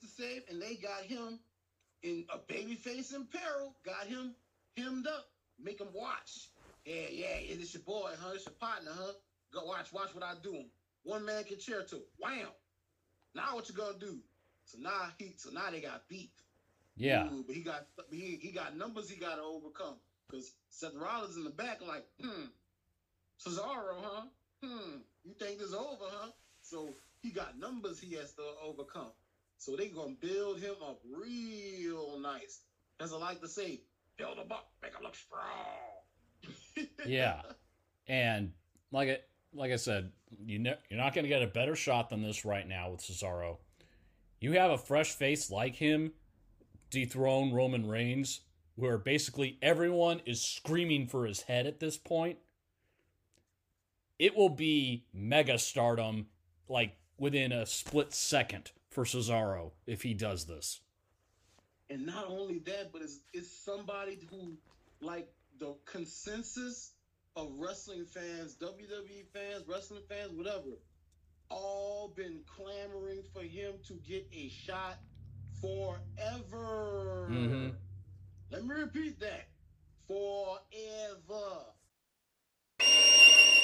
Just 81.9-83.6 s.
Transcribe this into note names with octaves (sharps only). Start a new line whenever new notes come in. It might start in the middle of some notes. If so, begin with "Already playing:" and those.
F7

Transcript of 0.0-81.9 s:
the save, and they got him in a babyface in peril, got him hemmed up, make him watch. Yeah, yeah, yeah, this your boy, huh? It's your partner, huh? Go watch, watch what I do. One man can chair to wham. Now what you gonna do? So now he so now they got beat. Yeah. Ooh, but he got he, he got numbers he got to overcome because Seth Rollins in the back like, hmm, Cesaro, huh? Hmm, you think this over, huh? So he got numbers he has to overcome. So they gonna build him up real nice. As I like to say, build him up, make him look strong. Yeah. And like I, like I said, you ne- you're not going to get a better shot than this right now with Cesaro. You have a fresh face like him dethrone Roman Reigns, where basically everyone is screaming for his head at this point. It will be mega stardom like within a split second for Cesaro if he does this. And not only that, but it's it's somebody who, like the consensus of wrestling fans, WWE fans, wrestling fans, whatever, all been clamoring for him to get a shot forever. Mhm. Let me repeat that. Forever.